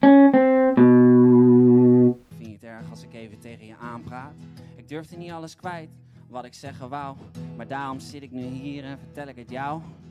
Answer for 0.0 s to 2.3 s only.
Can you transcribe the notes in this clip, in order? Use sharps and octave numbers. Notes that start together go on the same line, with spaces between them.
C#4
C4
B2